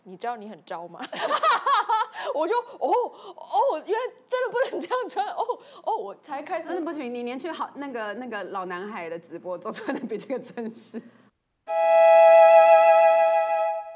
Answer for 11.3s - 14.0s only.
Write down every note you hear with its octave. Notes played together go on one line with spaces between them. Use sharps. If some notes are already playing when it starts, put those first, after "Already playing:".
E5 G#5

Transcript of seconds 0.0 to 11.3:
你知道你很招吗？我就哦哦，原来真的不能这样穿哦哦，我才开始。真的不行，你连去好那个那个老男孩的直播都穿的比这个正式。